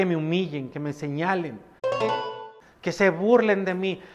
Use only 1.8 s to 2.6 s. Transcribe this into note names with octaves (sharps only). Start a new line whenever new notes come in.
C5
C#5
A3
B4